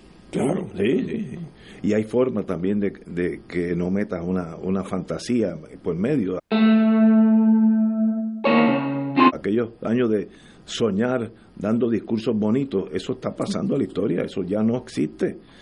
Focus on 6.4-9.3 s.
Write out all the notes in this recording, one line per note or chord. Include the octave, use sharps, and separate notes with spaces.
A3
D#2 B2 A#3 C#5
C#3
D#2 C4 F4 C6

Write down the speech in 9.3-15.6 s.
Aquellos años de soñar dando discursos bonitos, eso está pasando a la historia, eso ya no existe.